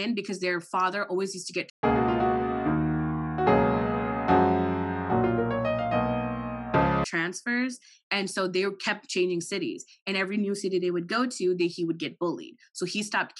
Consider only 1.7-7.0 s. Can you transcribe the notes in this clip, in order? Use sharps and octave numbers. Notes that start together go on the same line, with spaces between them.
C#2 B2 A#3 G#4
F#4
F4
F#4
D#2 D#3 A#3
F#4
C#2 B2 F#3 A#3 G#4
F#2 F3 G#3 F#4
B1 A#2 F#3 A#3 F#4
F4
A#4
C#5
D#5
F5
B1 B2 A#3 D#5
C#2 C#3 F3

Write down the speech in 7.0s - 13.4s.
transfers. And so they kept changing cities. And every new city they would go to, they, he would get bullied. So he stopped